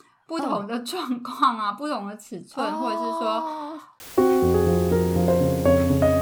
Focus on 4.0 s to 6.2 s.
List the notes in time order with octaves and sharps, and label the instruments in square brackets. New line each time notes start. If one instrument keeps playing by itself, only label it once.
[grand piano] C4 F#4
F2
G#4
F3
F3 A#4
F3
C5
C#3
F2 C#5
C#3
D#5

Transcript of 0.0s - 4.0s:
不同的状况啊，不同的尺寸，或者是说。